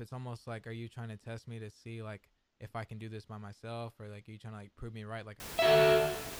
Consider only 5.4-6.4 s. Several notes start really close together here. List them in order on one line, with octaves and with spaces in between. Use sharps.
E5 F#4 A4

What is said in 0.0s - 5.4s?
It's almost like are you trying to test me to see like if I can do this by myself or like are you trying to like prove me right like